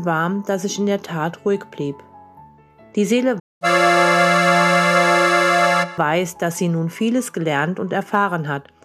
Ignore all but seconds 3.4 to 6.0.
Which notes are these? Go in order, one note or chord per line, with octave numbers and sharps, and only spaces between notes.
F3 C#5 D5 F5 E6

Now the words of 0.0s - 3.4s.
warm, dass ich in der Tat ruhig blieb. Die Seele